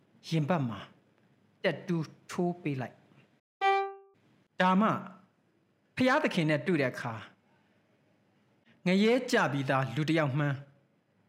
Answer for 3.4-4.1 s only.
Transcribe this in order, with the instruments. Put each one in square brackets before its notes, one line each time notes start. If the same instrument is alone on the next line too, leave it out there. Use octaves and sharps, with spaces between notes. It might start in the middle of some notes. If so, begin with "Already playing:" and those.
[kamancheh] G4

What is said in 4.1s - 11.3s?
ဒါမှဖျားသခင်နဲ့တွေ့တဲ့အခါငရဲကြပြီးသားလူတယောက်မှန်း